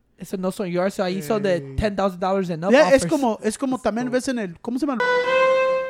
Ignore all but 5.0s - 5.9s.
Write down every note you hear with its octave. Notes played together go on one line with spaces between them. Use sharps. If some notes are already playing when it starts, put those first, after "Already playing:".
Already playing: B4
C5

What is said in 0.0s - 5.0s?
Eso no son yours, so ahí son de Hey. ten thousand dollars and up. Yeah, es como, es como también ves en el, ¿cómo se llama?